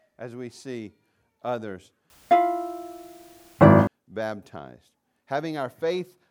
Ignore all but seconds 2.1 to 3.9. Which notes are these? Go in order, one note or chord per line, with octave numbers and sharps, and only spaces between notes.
E4 F4 F5
G#1 F#2 E4 D5